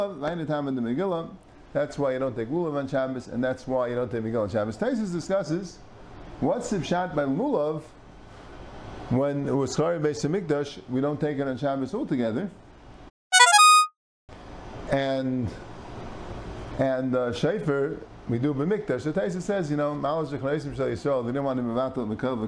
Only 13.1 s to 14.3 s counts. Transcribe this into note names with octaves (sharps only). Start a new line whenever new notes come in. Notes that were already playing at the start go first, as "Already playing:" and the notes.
F#5
B4
F5
G#5
D#6